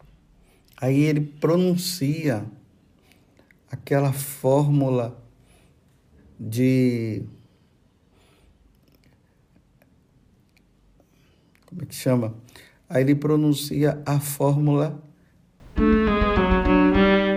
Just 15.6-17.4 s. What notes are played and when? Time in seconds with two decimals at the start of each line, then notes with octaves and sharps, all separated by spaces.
15.77 A3 D4
15.92 C#4
16.07 G#3 C4
16.21 B3
16.36 F#3 C4
16.51 C#4
16.65 F#3 D4
16.94 G3 D#4